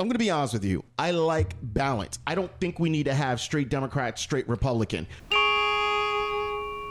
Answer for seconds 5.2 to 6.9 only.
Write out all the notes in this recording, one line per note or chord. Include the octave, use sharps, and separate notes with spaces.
G#4 C#6 D7 F7